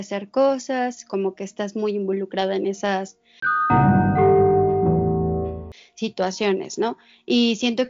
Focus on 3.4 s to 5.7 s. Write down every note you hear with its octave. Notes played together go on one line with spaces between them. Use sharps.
D#6 F#6 G6
C2 A#2 C#3 F#5 A#5
G#1 G2
G4 A4 F#5
A1 E2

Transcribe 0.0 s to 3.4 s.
a hacer cosas, como que estás muy involucrada en esas